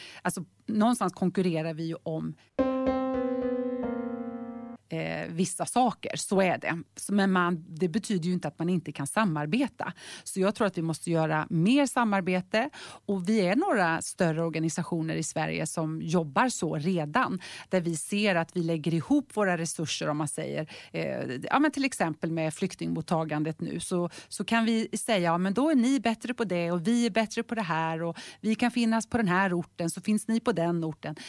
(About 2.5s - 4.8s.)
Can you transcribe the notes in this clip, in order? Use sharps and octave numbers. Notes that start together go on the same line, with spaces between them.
C4
C4
B3
B3
A#3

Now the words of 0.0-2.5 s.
alltså någonstans konkurrerar vi ju om